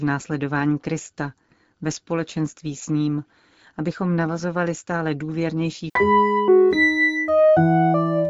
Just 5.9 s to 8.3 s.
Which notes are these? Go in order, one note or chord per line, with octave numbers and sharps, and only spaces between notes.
G#3 B5 B6
F#4
D#4 B6
D#5
E3 F#5
D5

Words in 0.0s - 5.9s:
následování Krista, ve společenství s ním, abychom navazovali stále důvěrnější